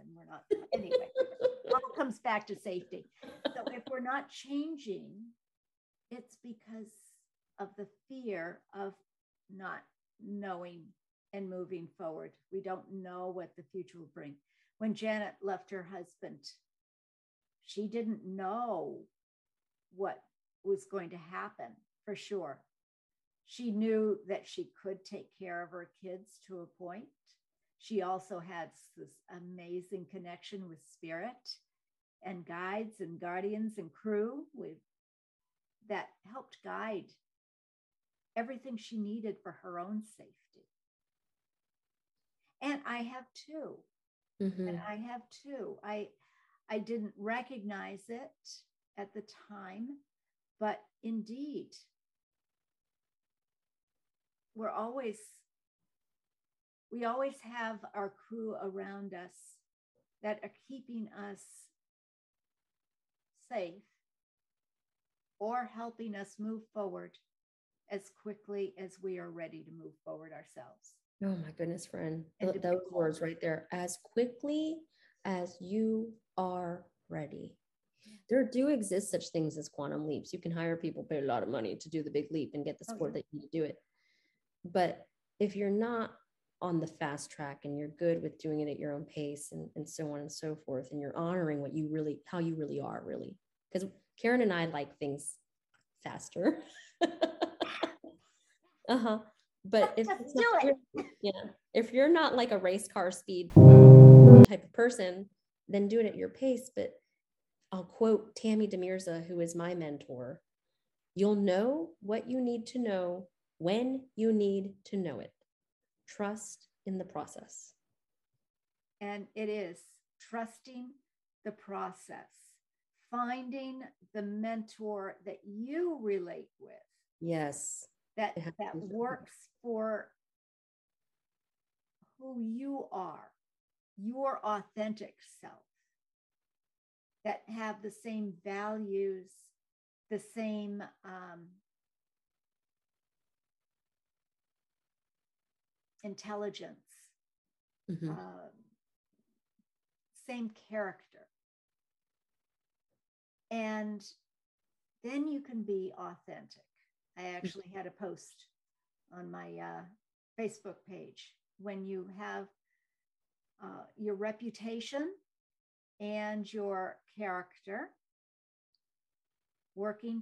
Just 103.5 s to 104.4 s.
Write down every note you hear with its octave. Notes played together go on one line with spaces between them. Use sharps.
C3 D#3 G3 C4 D#4
A#2 G3 B3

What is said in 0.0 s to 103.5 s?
and we're not. Anyway, all comes back to safety. So if we're not changing, it's because of the fear of not knowing and moving forward. We don't know what the future will bring. When Janet left her husband, she didn't know what was going to happen for sure. She knew that she could take care of her kids to a point. She also had this amazing connection with spirit and guides and guardians and crew with that helped guide everything she needed for her own safety and I have 2 mm-hmm. and I have two. I I didn't recognize it at the time, but indeed, we're always we always have our crew around us that are keeping us safe or helping us move forward as quickly as we are ready to move forward ourselves. Oh my goodness, friend. Th- those words right there. As quickly as you are ready. There do exist such things as quantum leaps. You can hire people, pay a lot of money to do the big leap and get the support okay. that you need to do it. But if you're not on the fast track and you're good with doing it at your own pace and, and so on and so forth, and you're honoring what you really, how you really are, really. Because Karen and I like things faster. uh huh. But if it. Yeah. If you're not like a race car speed